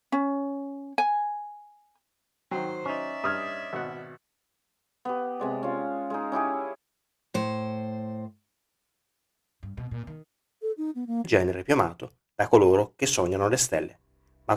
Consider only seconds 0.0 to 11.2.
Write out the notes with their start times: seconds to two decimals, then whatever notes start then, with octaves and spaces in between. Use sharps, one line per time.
0.12 C#4
0.98 G#5
2.51 D#3 F#3 C5 G5
2.85 C#4 D#4 D5 E5
3.24 G2 D#6 F6 G#6
3.73 G#1 B2 F#5
5.05 B3 G4
5.40 C3 G#3 D5
5.63 C#4 F4
6.10 G#3 D#4
6.32 C#4 E4 G4 G#4
7.34 A2 C5
9.63 G2
9.77 B2
9.91 A#2
10.07 D#3
10.62 A4
10.78 D#4
10.95 B3
11.07 A#3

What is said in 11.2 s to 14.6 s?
genere più amato da coloro che sognano le stelle. Ma